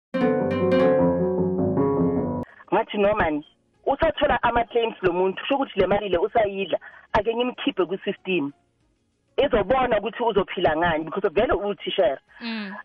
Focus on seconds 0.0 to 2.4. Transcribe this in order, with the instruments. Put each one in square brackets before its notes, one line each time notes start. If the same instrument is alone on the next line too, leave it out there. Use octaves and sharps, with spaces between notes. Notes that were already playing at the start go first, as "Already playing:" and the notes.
[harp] C4
[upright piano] D3 [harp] B3
[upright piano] G2
[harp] C4
[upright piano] F#3
[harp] C4
[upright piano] D3 [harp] C#4
[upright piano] F2
F#3
F#2
G#1
C#3
F2
G1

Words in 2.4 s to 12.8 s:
Ngathi norman usathola ama-claims lo muntu kusho ukuthi le mali le usayidla ake ngimkhiphe kwi-system. Izobona ukuthi uzophila ngani because vele uthishera mm.